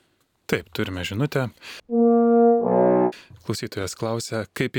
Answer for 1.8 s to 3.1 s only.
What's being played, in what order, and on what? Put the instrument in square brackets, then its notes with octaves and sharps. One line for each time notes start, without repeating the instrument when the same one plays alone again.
[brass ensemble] A#3
B1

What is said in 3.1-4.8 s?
Klausytojas klausia, kaip